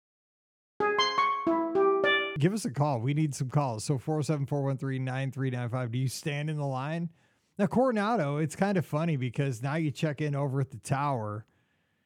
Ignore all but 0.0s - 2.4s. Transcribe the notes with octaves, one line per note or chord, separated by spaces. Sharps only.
G#4
C6
C#6
E4
G4
D5